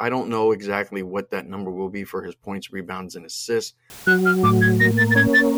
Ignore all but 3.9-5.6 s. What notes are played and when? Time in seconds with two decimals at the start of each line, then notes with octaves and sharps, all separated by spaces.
4.07 F#3 F#6
4.26 F6
4.43 A2 D6
4.61 G#6
4.80 A#3 A#6
4.98 A6
5.11 A6
5.16 C#4 G#6
5.34 A6